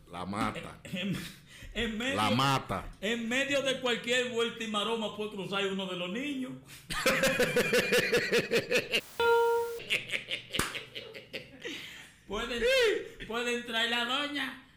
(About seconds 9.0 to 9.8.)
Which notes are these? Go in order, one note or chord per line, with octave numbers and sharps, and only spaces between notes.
A#4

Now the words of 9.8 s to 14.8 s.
puede, puede entrar la doña.